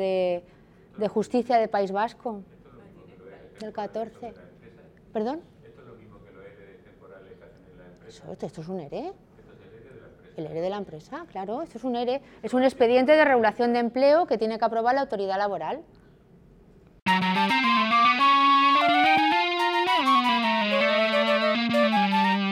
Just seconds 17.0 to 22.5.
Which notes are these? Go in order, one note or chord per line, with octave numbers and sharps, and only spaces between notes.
F#3 A#5
F#3 A#5
G3 A5
C4 A#5
A#3 C6
A3
A#3 D6
B3
C#4 C#6
D4
F5
D4
F#5
D#4 G5
D#4 G#5
F4 A5
A#5
A#5
F#4 B5
C4 C#6
B3
A#3 B5
A3 A#5
G#3
C#5
A3 D5
D#5
E5
D5
D5
D#5
A#3
A#3 D5
A3
G3 G#5
A5
A#5